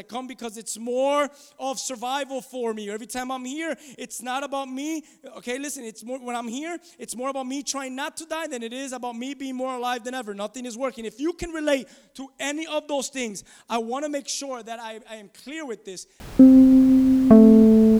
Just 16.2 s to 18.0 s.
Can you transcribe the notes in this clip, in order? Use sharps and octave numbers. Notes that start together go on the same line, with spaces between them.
C4
A3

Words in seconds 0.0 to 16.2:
I come because it's more of survival for me. Every time I'm here, it's not about me. Okay, listen, it's more when I'm here, it's more about me trying not to die than it is about me being more alive than ever. Nothing is working. If you can relate to any of those things, I want to make sure that I, I am clear with this.